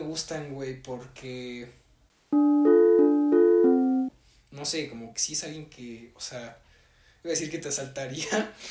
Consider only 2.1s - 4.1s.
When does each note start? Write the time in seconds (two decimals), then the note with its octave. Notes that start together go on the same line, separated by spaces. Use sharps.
2.33 D4
2.65 F4 A4
2.99 D4
3.32 F4 A4
3.64 C4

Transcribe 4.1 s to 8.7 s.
no sé, como que sí es alguien que, o sea, iba a decir que te asaltaría,